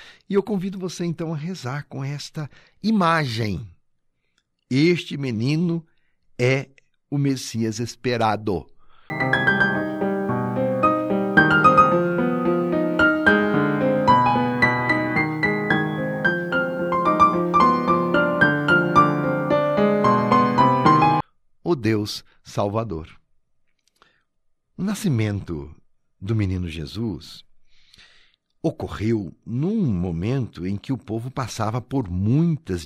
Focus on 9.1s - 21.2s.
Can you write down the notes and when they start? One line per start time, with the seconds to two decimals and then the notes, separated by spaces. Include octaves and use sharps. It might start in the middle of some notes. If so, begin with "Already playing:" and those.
Already playing: C3 D#3 B6 C7
9.20 C3 B6
9.33 G#6
9.47 G3 G6
9.60 G6
9.75 D#4
10.01 G3
10.29 B2
10.56 C4
10.83 D#4 D#6
11.10 G3
11.37 D#3 G6
11.51 F6
11.64 C4 D#6
11.78 D#6
11.91 F3
12.18 B3
12.45 F3
12.72 D#4
12.99 D#4 F6
13.26 G#3 G6
13.54 D3
13.81 C4
14.08 B2 B5
14.26 G#5
14.35 B3
14.62 B2 B6
14.89 D#4 B6
15.16 D#3 C7
15.43 G#3 B6
15.70 D#3 G#6
15.97 C4
16.24 F3 G6
16.52 C4 F6
16.79 F3
16.92 C6
17.05 D#4 D6
17.20 D6
17.33 F3
17.54 D6
17.60 B3 C6
17.88 F3 D6
18.14 D4 F6
18.41 D3 G6
18.68 F3 F6
18.96 D3 D6
19.23 C4
19.50 D4
19.77 G#3
20.04 B2 C6
20.31 B3 C6
20.58 C3 B5
20.85 D#3 C6
21.02 G#5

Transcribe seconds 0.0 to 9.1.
E eu convido você então a rezar com esta imagem. Este menino é o Messias esperado,